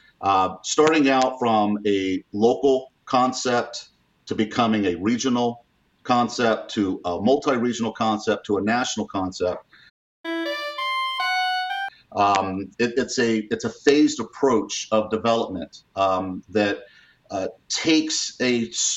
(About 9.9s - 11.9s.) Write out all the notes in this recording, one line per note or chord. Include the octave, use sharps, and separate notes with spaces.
E4
D5
C6
F#5
G5